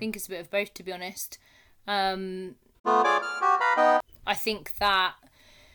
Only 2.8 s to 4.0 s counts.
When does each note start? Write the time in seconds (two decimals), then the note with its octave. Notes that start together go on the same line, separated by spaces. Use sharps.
2.86 A3 B3 F4
3.04 F4 G#4 C#5 D5 G#5 D6
3.22 F6
3.42 F#4 G4
3.60 B4 F5 A#5 B5
3.77 B3 D#4 D#5 G5